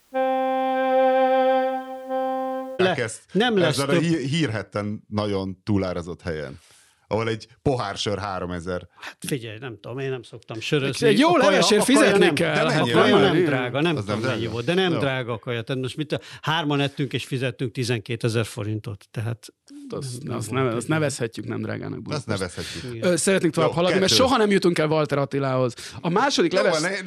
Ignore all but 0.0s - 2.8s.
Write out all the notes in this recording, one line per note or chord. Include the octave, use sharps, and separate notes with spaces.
C4
C4